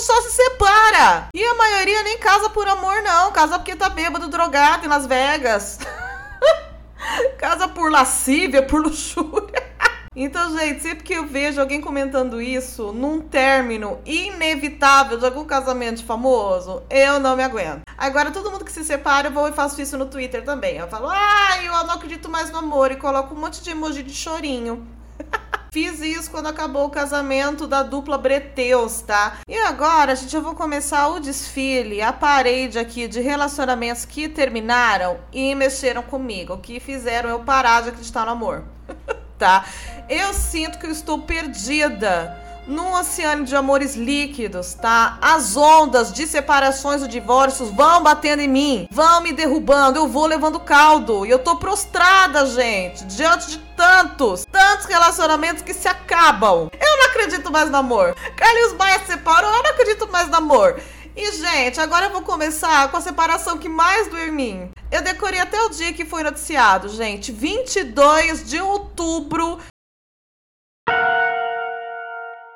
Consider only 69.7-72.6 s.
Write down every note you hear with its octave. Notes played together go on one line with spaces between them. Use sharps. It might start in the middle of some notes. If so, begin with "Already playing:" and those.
A#4 F5 F#5